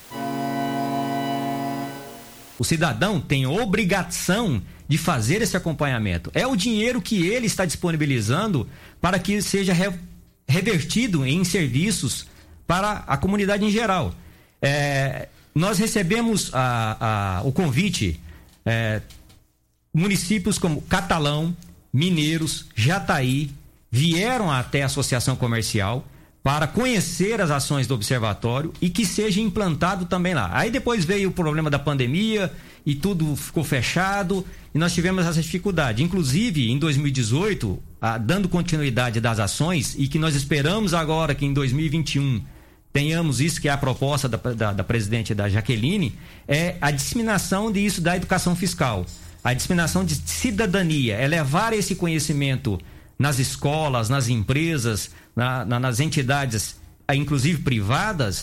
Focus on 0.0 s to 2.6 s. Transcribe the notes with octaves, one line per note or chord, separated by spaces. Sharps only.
A#2 C#3 B5